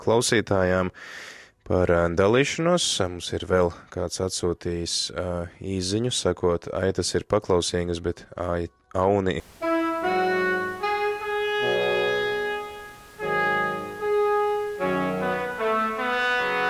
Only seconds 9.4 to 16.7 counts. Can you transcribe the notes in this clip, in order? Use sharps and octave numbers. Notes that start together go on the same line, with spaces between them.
E4
G#2 F#3 F#4
G#4
G#4
B2 F#3
G#2 D#3 F#3 G#4
G#4
F#2 D#3 F#3 C#4
B3
A3
B3
C#3 F#3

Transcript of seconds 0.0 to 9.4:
klausītājām par uh, dalīšanos. Mums ir vēl kāds atsūtījis uh, īziņu, sakot, aitas ir paklausīgas, bet ai, auni